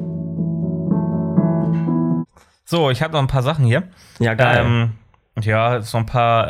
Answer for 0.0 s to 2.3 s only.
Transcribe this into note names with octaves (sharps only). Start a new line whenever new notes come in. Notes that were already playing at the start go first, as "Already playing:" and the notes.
Already playing: F#2 E3 A3
F#2
E3 A3
F#2
E3 A3
F#2
E3 A3
E3
B3 E4
E3